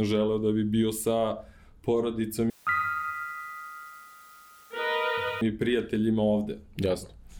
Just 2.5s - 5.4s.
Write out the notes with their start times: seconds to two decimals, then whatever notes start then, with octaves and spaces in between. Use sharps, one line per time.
2.67 D#6 F6 B6
4.74 A#4 B4 D#5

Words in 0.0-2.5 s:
želeo da bi bio sa porodicom